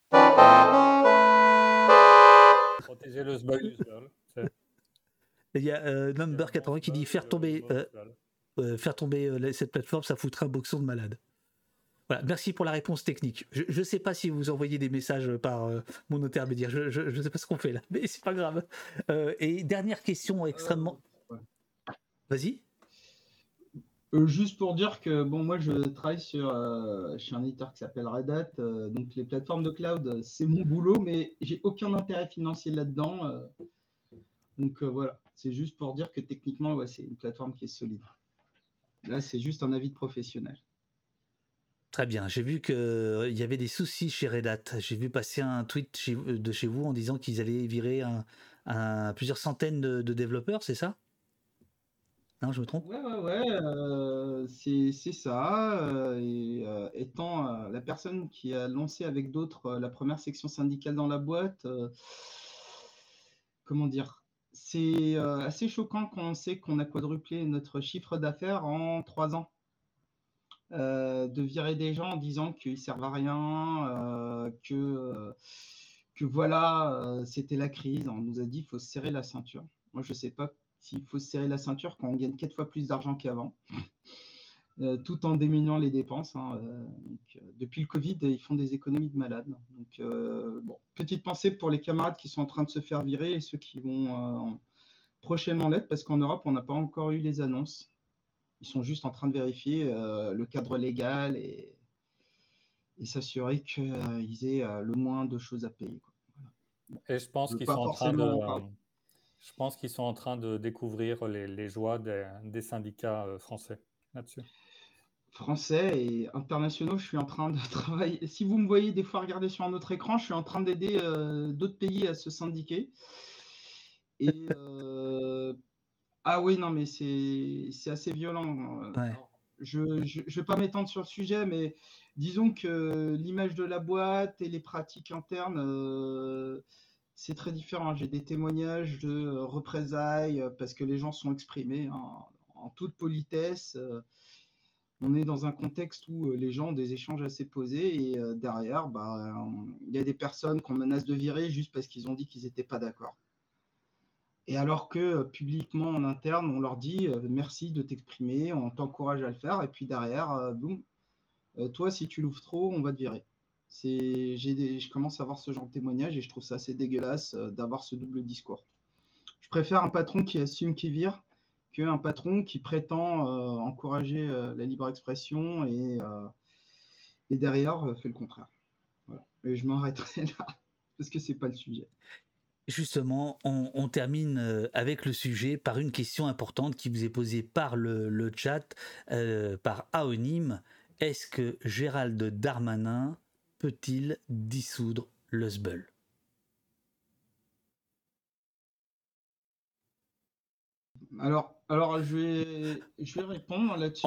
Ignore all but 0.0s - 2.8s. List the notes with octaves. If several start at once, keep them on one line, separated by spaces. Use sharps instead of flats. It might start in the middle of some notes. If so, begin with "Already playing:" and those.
D#3 F3 C#4 B4 D5
A#2 E3 C4 A4 C5 D#5
C#4
A3 B4
G#4 B4 C5 D5